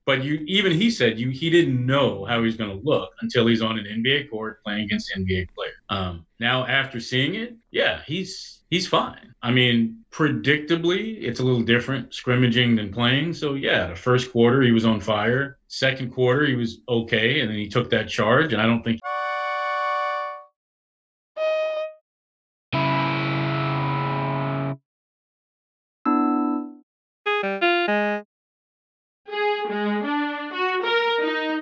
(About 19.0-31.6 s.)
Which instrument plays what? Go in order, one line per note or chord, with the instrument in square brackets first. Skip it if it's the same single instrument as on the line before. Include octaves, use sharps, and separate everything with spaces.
[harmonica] D5 F#5 C#6
[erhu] D#5
[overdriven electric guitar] C#3 E4
[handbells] B3 D4 E4 E6
[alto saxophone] G#4
G3
F4
G#3
[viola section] G#4
G#3
D4
F#4
A#4
D#4